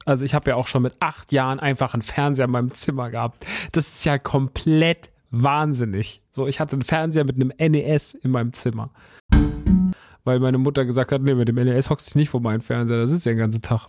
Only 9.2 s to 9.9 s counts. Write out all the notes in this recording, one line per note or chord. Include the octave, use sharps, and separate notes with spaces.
D3
F#3